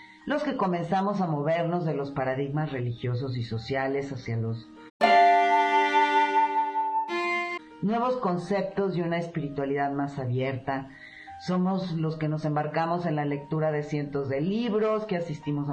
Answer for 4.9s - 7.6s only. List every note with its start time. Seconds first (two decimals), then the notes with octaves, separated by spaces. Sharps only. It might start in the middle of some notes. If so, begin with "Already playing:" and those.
5.01 D4 G4 D5 F5 A5
7.08 F4